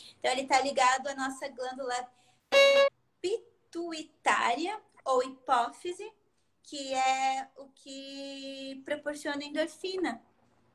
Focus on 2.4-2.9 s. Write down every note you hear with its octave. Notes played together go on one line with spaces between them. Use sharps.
C#5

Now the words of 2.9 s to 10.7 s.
pituitária ou hipófise, que é o que proporciona endorfina.